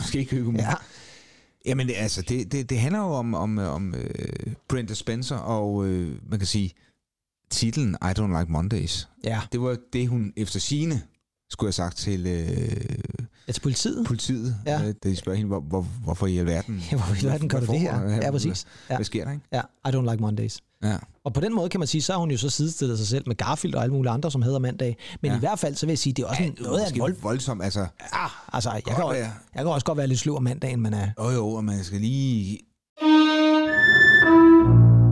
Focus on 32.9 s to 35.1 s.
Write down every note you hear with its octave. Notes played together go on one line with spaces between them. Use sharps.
D#4
A6
E4
A#1